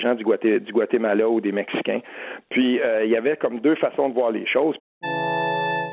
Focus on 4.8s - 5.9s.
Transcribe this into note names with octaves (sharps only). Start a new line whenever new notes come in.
C#3 E3 A5